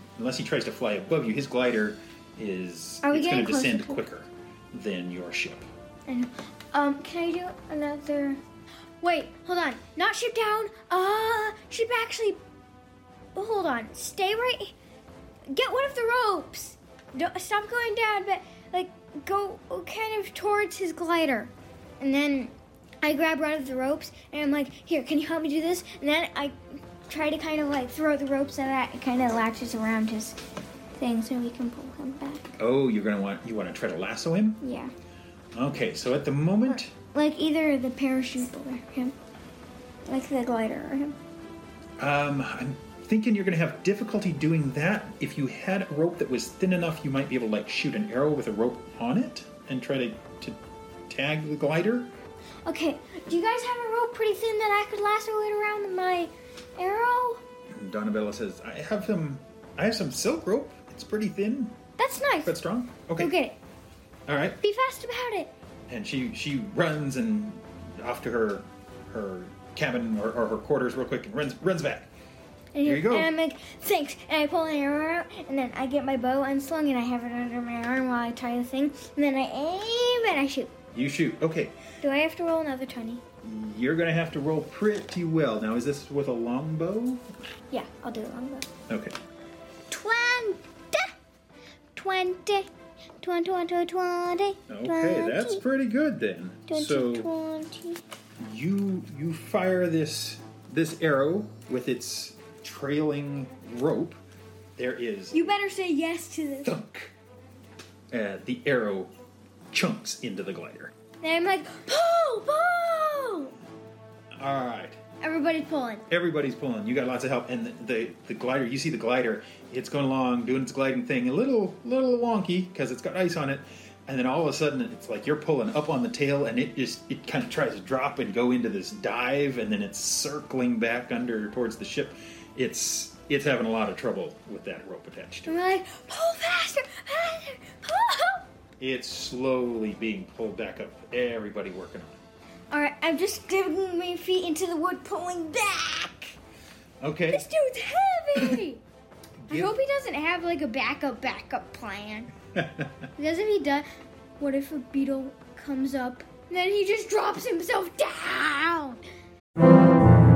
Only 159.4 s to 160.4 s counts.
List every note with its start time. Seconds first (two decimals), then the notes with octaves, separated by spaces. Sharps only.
159.58 E3 F3 G3 C4
159.98 A#1 F2 A#2 D#3 E3